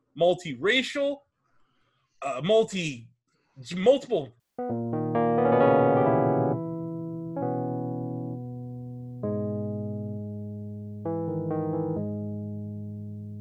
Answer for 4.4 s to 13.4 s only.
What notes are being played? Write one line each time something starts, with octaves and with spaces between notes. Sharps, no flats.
B3
A#2 A#3
D#3
A#2 A#3
B3
C#4
B2 B3
C#3 C#4
G4
E3 E4
C#4
B2 B3
G#2 G#3
E3
D#3
D#3
E3
G#2 G#3